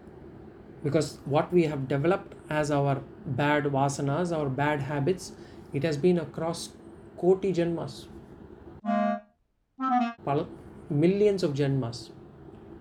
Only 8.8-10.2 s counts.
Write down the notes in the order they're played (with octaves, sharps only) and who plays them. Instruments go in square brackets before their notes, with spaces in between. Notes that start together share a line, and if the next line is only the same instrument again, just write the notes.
[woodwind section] G#3 A#3
C4
B3
A#3